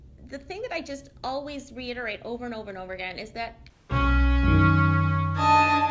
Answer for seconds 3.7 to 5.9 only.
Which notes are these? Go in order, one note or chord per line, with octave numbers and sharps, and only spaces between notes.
B1 C#4
F#2 D#3
D4 D#5 G#5 A5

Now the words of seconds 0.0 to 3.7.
the thing that I just always reiterate over and over and over again is that